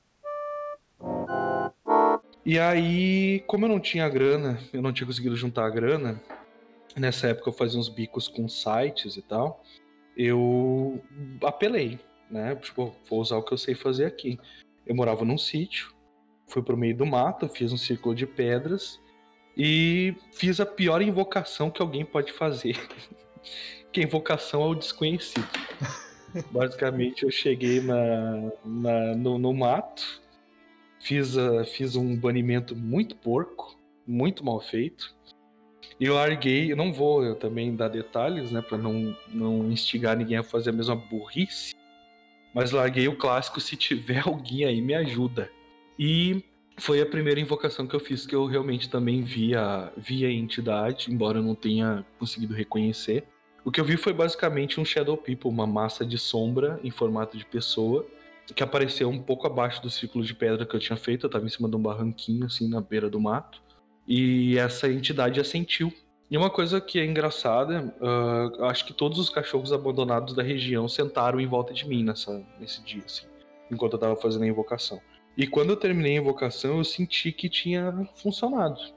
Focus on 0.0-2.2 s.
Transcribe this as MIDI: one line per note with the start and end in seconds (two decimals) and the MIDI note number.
0.25 0.73 74
1.01 1.24 40
1.01 1.24 43
1.01 1.24 47
1.01 1.24 53
1.01 1.24 54
1.28 1.66 44
1.28 1.66 48
1.28 1.66 52
1.28 1.66 60
1.28 1.66 65
1.28 1.66 90
1.88 2.15 57
1.88 2.15 62
1.88 2.15 64
1.88 2.15 66
1.88 2.15 69
1.88 2.15 70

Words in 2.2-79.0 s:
E aí, como eu não tinha grana, eu não tinha conseguido juntar a grana, nessa época eu fazia uns bicos com sites e tal, eu apelei, né? Tipo, vou usar o que eu sei fazer aqui. Eu morava num sítio, fui pro meio do mato, fiz um círculo de pedras e fiz a pior invocação que alguém pode fazer. que a invocação ao desconhecido. Basicamente, eu cheguei na, na no, no mato, Fiz, uh, fiz um banimento muito porco, muito mal feito. E eu larguei, eu não vou eu também dar detalhes, né, para não, não instigar ninguém a fazer a mesma burrice. Mas larguei o clássico: se tiver alguém aí, me ajuda. E foi a primeira invocação que eu fiz que eu realmente também via, via entidade, embora eu não tenha conseguido reconhecer. O que eu vi foi basicamente um Shadow People, uma massa de sombra em formato de pessoa, que apareceu um pouco abaixo do círculo de pedra que eu tinha feito. Eu estava em cima de um barranquinho, assim, na beira do mato. E essa entidade assentiu. E uma coisa que é engraçada, uh, acho que todos os cachorros abandonados da região sentaram em volta de mim nessa, nesse dia, assim, enquanto eu estava fazendo a invocação. E quando eu terminei a invocação, eu senti que tinha funcionado.